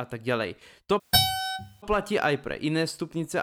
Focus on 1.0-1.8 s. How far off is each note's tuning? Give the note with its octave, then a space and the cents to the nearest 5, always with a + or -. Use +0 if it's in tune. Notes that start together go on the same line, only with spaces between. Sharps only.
F#5 +45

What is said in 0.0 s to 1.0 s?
a tak ďalej. To